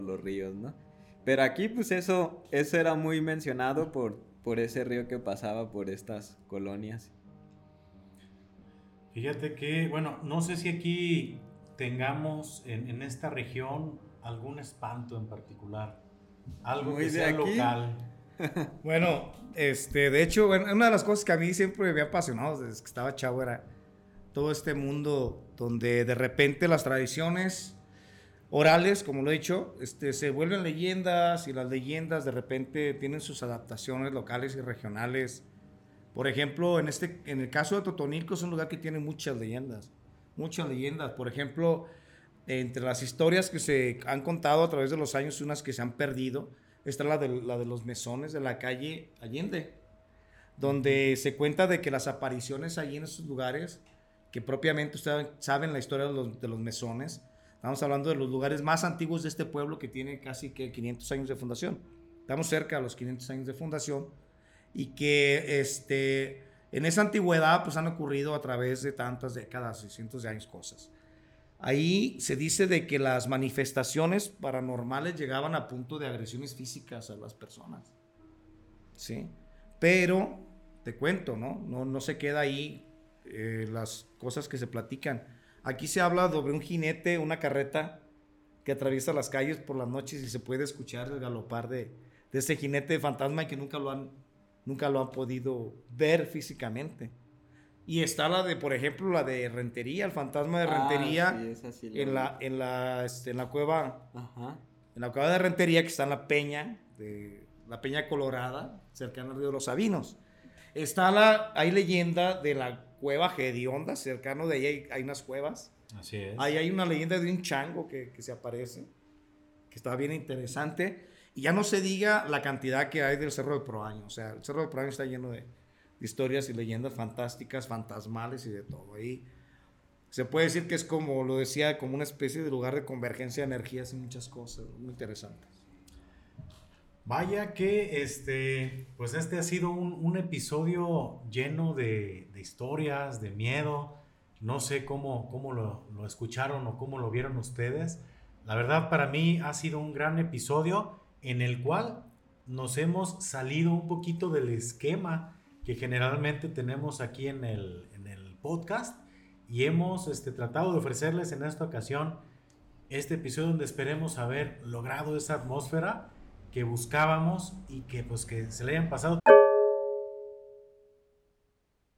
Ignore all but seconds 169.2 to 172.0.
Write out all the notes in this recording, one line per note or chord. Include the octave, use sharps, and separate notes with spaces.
G#4 C#5 D#5 A5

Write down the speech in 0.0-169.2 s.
los ríos, ¿no? Pero aquí pues eso, eso era muy mencionado por, por ese río que pasaba por estas colonias. Fíjate que, bueno, no sé si aquí tengamos en, esta región algún espanto en particular, algo que sea local. bueno, este, de hecho, una de las cosas que a mí siempre me había apasionado desde que estaba chavo era todo este mundo donde de repente las tradiciones orales, como lo he dicho, este, se vuelven leyendas y las leyendas de repente tienen sus adaptaciones locales y regionales por ejemplo, en, este, en el caso de Totonilco es un lugar que tiene muchas leyendas, muchas leyendas. Por ejemplo, entre las historias que se han contado a través de los años, unas que se han perdido, está la de, la de los mesones de la calle Allende, donde se cuenta de que las apariciones allí en esos lugares que propiamente ustedes saben la historia de los, de los mesones. Estamos hablando de los lugares más antiguos de este pueblo que tiene casi que 500 años de fundación. Estamos cerca de los 500 años de fundación y que este, en esa antigüedad pues han ocurrido a través de tantas décadas y cientos de años cosas. Ahí se dice de que las manifestaciones paranormales llegaban a punto de agresiones físicas a las personas. ¿Sí? Pero, te cuento, ¿no? No, no se queda ahí eh, las cosas que se platican. Aquí se habla sobre un jinete, una carreta que atraviesa las calles por las noches y se puede escuchar el galopar de, de ese jinete fantasma y que nunca lo han, nunca lo han podido ver físicamente. Y está la de, por ejemplo, la de Rentería, el fantasma de Ah, Rentería sí, esa sí en, la, en, la, este, en la cueva Ajá. en la cueva de Rentería, que está en la peña, de la peña colorada, cercana al río de los Sabinos. Está la, hay leyenda de la cueva Gedionda, cercano de ahí hay, hay unas cuevas. Así es. Ahí hay una leyenda de un chango que, que se aparece, que está bien interesante. Y ya no se diga la cantidad que hay del Cerro de Proaño. O sea, el Cerro de Proaño está lleno de, historias y leyendas fantásticas, fantasmales y de todo. Ahí se puede decir que es como, lo decía, como una especie de lugar de convergencia de energías y muchas cosas muy interesantes. Vaya que este, pues este ha sido un, episodio lleno de, historias, de miedo. No sé cómo, cómo lo escucharon o cómo lo vieron ustedes. La verdad para mí ha sido un gran episodio en el cual nos hemos salido un poquito del esquema que generalmente tenemos aquí en el, en el podcast y hemos este, tratado de ofrecerles en esta ocasión este episodio donde esperemos haber logrado esa atmósfera que buscábamos y que pues que se le hayan pasado